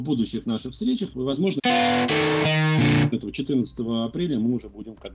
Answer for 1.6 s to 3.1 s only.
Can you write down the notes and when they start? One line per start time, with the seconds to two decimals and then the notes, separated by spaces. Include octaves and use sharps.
1.66 B3 F4
2.10 D#3 A3
2.45 D#3 D#4
2.78 A#2 D3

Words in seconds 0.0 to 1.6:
будущих наших встречах, возможно,